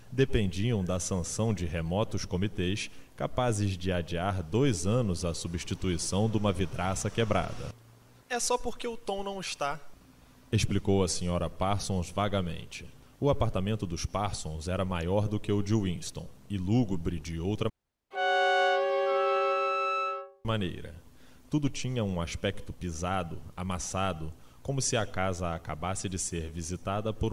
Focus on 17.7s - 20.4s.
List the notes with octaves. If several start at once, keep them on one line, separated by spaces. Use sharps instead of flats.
G4 C#5 F#5
E6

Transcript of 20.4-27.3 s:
maneira. Tudo tinha um aspecto pisado, amassado, como se a casa acabasse de ser visitada por